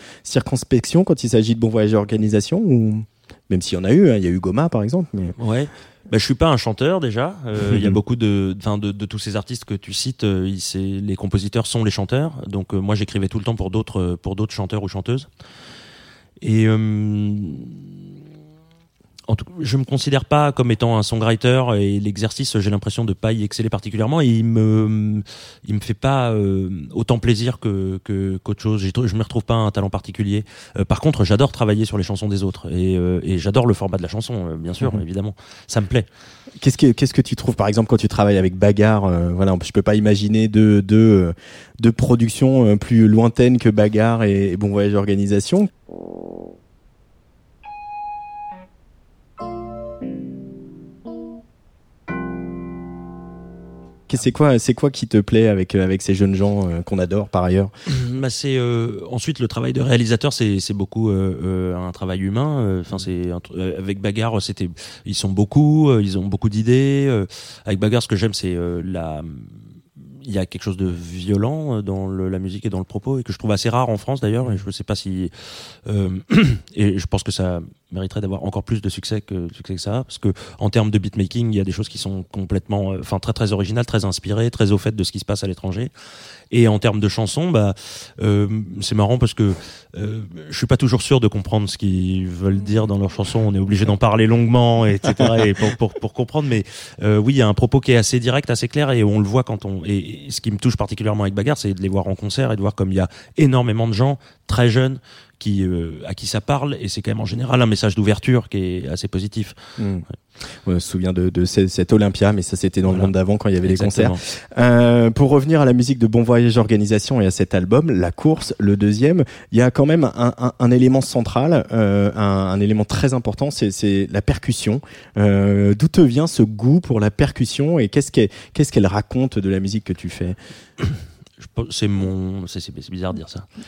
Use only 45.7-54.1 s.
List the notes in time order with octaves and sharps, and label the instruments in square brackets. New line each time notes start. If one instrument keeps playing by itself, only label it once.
[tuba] F1
[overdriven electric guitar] G#5
F#3
[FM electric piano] B1 A3 F4 D5 C6 E6
C3 D#3 F3 G3
A#3 E4
[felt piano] C2 F3 C6 F#6 B6 D7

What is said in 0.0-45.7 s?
circonspection quand il s'agit de Bon Voyage Organisation ou? Même s'il y en a eu, hein, il y a eu Goma par exemple. Mais Ouais. Bah, je suis pas un chanteur déjà. Euh, Il y a beaucoup de, enfin, de, de tous ces artistes que tu cites, euh, les compositeurs sont les chanteurs. Donc euh, moi, j'écrivais tout le temps pour d'autres, pour d'autres chanteurs ou chanteuses. Et en tout, je me considère pas comme étant un songwriter et l'exercice, j'ai l'impression de pas y exceller particulièrement. Et il me, il me fait pas euh, autant plaisir que que- qu'autre chose. Je me retrouve pas un talent particulier. Euh, par contre, j'adore travailler sur les chansons des autres et, euh, et j'adore le format de la chanson, euh, bien sûr, Mhm. évidemment. Ça me plaît. qu'est-ce que qu'est-ce que tu trouves par exemple quand tu travailles avec Bagarre euh, Voilà, je peux pas imaginer deux deux deux productions euh, plus lointaines que Bagarre et, et Bon Voyage Organisation.